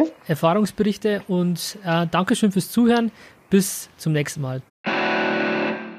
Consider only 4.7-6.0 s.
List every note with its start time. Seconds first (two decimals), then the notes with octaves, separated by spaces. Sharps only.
4.86 F#3 A3 C4 D4 E4 F#4